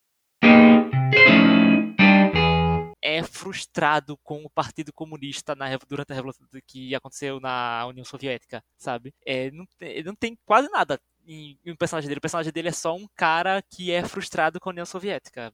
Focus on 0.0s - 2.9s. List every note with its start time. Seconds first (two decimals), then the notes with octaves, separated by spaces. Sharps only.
0.43 A#3 B3 D#4 G4 G#4
0.93 C3
1.13 G#4 C5
1.26 F3 F#3 A3 C#4 D#4 E4
1.99 G3 D4 D#4 G4
2.33 E2 G#4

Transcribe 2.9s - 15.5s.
é frustrado com o Partido Comunista na, durante a revolução que aconteceu na União Soviética, sabe? É, não, não tem quase nada em, um personagem dele. O personagem dele é só um cara que é frustrado com a União Soviética.